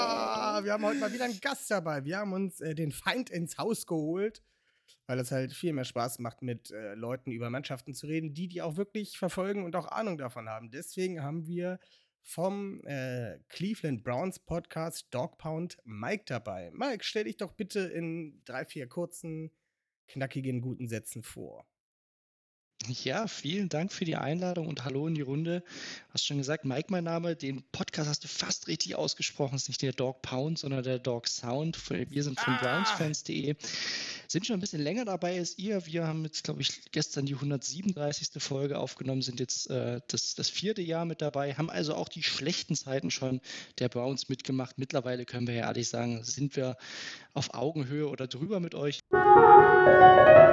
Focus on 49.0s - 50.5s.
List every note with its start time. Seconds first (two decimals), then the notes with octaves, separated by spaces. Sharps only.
49.13 F#4 G#4
49.24 G#4
49.36 F#4 A#4
49.46 G#4
49.57 F#4 G#4
49.86 C#5
50.01 F#5
50.18 C#5
50.26 D#5
50.36 E5